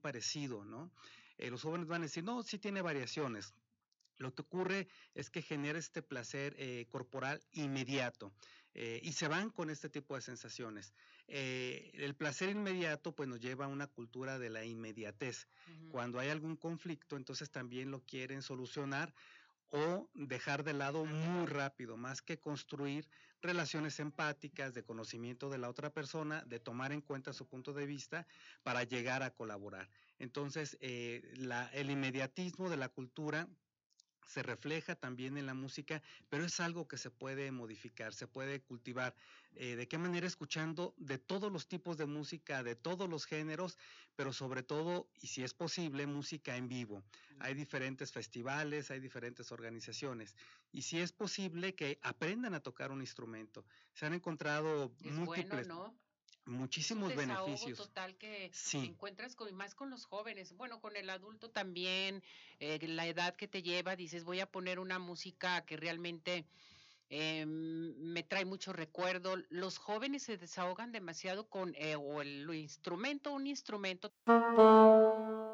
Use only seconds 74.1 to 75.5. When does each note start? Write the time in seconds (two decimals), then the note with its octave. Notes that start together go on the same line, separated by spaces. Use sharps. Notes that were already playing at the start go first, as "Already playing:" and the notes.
74.28 A#3
74.58 A3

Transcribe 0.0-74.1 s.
parecido, ¿no? los jóvenes van a decir, no, sí tiene variaciones, lo que ocurre es que genera este placer eh, corporal inmediato eh, y se van con este tipo de sensaciones. Eh, el placer inmediato pues nos lleva a una cultura de la inmediatez. Cuando hay algún conflicto, entonces también lo quieren solucionar o dejar de lado muy rápido, más que construir relaciones empáticas, de conocimiento de la otra persona, de tomar en cuenta su punto de vista para llegar a colaborar. Entonces, el inmediatismo de la cultura se refleja también en la música, pero es algo que se puede modificar, se puede cultivar. Eh, ¿De qué manera? Escuchando de todos los tipos de música, de todos los géneros, pero sobre todo, y si es posible, música en vivo. Hay diferentes festivales, hay diferentes organizaciones, y si es posible que aprendan a tocar un instrumento. Se han encontrado múltiples muchísimos un beneficios. total que encuentras con, más con los jóvenes, bueno, con el adulto también, eh, la edad que te lleva, dices, voy a poner una música que realmente eh, me trae mucho recuerdo. Los jóvenes se desahogan demasiado con eh, o el instrumento, un instrumento,